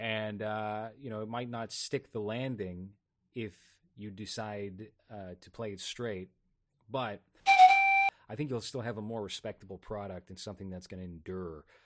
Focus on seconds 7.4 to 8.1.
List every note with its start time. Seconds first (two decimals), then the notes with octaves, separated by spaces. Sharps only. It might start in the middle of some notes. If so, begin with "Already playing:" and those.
7.47 G5
7.58 F#5
7.68 G5